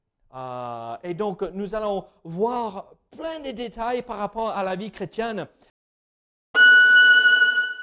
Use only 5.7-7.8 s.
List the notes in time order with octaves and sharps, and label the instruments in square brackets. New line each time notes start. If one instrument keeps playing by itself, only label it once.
[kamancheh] F#6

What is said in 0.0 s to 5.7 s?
Euh, et donc, nous allons voir plein de détails par rapport à la vie chrétienne.